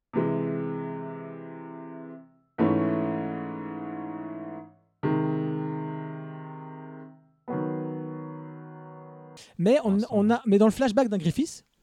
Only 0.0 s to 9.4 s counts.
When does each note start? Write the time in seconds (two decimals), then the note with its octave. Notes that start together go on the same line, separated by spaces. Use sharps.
0.13 C3 E3 G#3
2.58 G#2 E3 A3 C#4 E4
5.03 C3 D#3 G#3
7.48 D#3 F#3 B3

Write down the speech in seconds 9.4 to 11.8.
mais on, Pour l'instant, on a, mais dans le flashback d'un Griffiths,